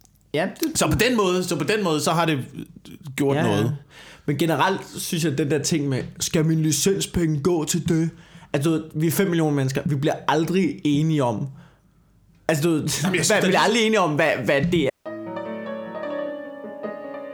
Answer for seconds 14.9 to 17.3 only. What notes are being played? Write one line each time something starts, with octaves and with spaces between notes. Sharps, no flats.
A2 D#5
F#3
D5
A3
A3 C#5
F#3
D#5
D4 D5
C#5
D5
C#4
C#4
G#3
G#3 D#5
C#4
D5